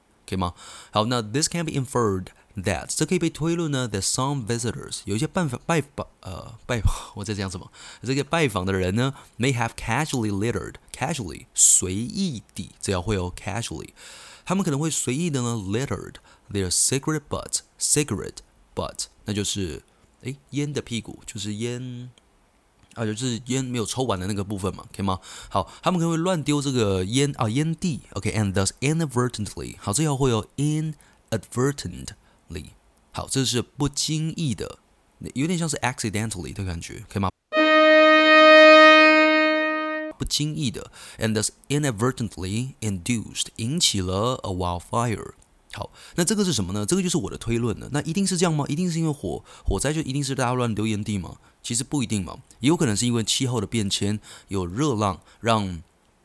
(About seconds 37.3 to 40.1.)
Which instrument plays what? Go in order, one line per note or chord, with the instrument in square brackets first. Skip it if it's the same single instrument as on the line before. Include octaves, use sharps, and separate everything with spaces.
[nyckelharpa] D#4 D#5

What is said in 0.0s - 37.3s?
可以吗？好，那 this can be inferred that 这可以被推论呢，that some visitors 有一些拜访拜访呃拜访，我在讲什么？这个拜访的人呢，may have casually littered casually 随意地，这要会有 casually。他们可能会随意的呢，littered their cigarette butt, cigarette butt，那就是 诶烟的屁股，就是烟啊，就是烟没有抽完的那个部分嘛，可以吗？好，他们可能会乱丢这个烟啊烟蒂，OK，and、okay, thus inadvertently，好，这要会有 inadvertent inadvertently，好，这是不经意的，有点像是 accidentally 的感觉，可以吗？